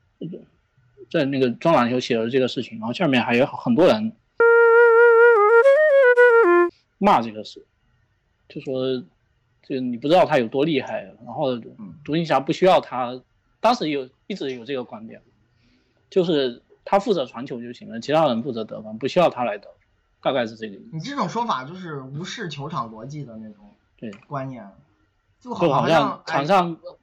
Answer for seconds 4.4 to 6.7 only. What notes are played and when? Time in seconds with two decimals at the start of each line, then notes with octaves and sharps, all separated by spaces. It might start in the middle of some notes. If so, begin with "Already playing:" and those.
Already playing: A#4
5.36 G#4
5.49 A#4
5.63 C#5
5.76 D#5
5.90 C#5
6.03 B4
6.16 B4
6.30 A#4
6.44 F4